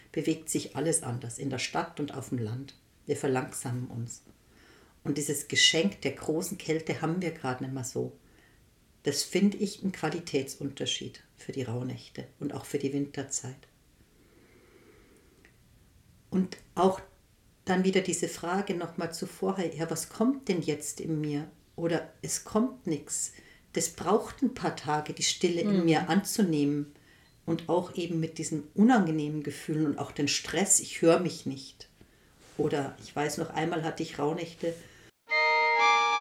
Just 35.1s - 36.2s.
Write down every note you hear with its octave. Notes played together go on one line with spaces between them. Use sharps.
A#4 D#5 C7
G#5 D6